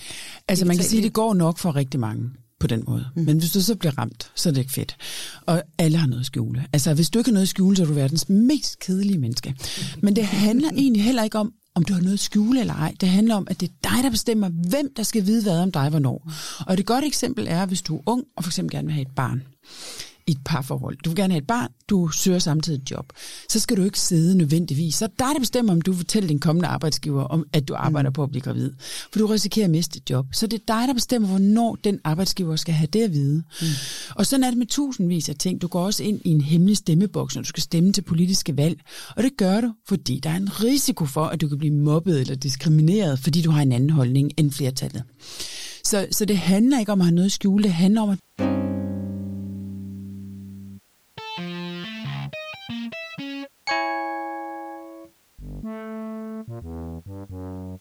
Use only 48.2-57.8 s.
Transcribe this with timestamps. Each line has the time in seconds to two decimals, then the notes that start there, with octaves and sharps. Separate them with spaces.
48.39 G2 C4 C#4 D#4
51.18 A4
51.37 F3
51.84 A3
52.05 C#2
52.33 D#5
52.54 G5
52.70 A#3
52.93 E5
53.19 C#4
53.67 E4 C#5 G#5 G#6 C#7
55.39 G1
55.63 A3
56.48 A#2
56.62 E2
57.06 G2
57.30 F#2